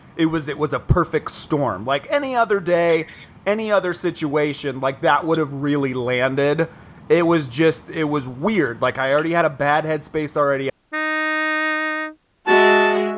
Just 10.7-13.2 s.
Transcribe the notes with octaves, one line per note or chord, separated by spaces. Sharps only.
D#4
G#3 F#4 E5 A5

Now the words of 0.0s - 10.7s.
it was it was a perfect storm. Like any other day, any other situation, like that would have really landed. It was just, it was weird. Like I already had a bad headspace already.